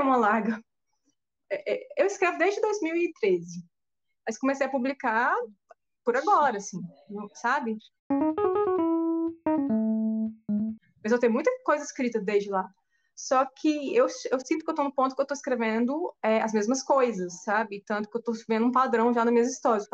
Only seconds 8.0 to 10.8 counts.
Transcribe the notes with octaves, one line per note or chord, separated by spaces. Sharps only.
C#4
D#4
G#4
F#4
G#4
F#4
E4
D#4
C#4
A3
G#3
A3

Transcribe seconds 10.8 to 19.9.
Mas eu tenho muita coisa escrita desde lá. Só que eu, eu sinto que eu estou no ponto que eu estou escrevendo é, as mesmas coisas, sabe? Tanto que eu estou vendo um padrão já nas minhas histórias.